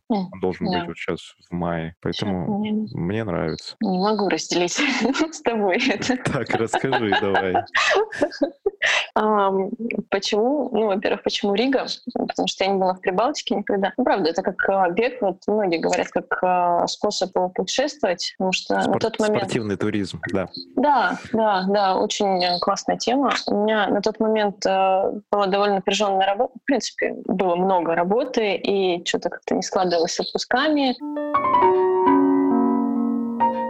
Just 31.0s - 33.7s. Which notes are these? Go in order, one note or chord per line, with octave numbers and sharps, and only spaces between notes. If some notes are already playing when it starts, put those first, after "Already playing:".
Already playing: D4
D5
C#6
C6
B5
F#4 A#5
C#4 B5
A#3
A#3
C5 A#5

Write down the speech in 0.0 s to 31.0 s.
Он должен да. быть вот сейчас в мае. Поэтому сейчас мне нравится. Не могу разделить с тобой это. Так, расскажи давай. Почему? Ну, во-первых, почему Рига? Потому что я не была в Прибалтике никогда. Ну, правда, это как а, бег, вот многие говорят, как а, способ путешествовать, потому что Спорт, на тот момент... Спортивный туризм, да. Да, да, да, очень классная тема. У меня на тот момент а, была довольно напряженная работа. В принципе, было много работы, и что-то как-то не складывалось с отпусками.